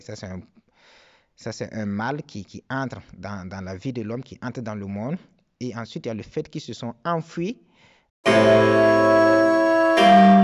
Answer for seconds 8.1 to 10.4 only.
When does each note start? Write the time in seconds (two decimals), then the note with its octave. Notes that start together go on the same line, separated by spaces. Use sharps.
8.26 A2 C3 E4 C#5
9.97 G3 A#3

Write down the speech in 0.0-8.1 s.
Ça, c'est un, un mal qui, qui entre dans, dans, la vie de l'homme, qui entre dans le monde. Et ensuite, il y a le fait qu'ils se sont enfuis